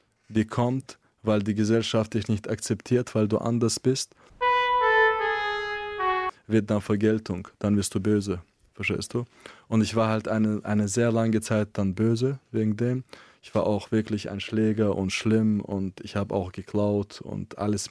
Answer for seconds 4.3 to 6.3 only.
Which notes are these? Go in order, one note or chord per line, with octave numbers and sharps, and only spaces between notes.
B4
A4
G#4
F#4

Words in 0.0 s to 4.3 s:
die kommt, weil die Gesellschaft dich nicht akzeptiert, weil du anders bist,